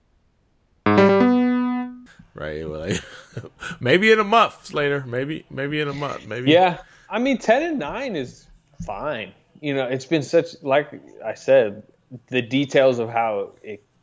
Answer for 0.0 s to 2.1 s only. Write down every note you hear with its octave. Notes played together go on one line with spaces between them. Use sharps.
G#2
G3
G3
B3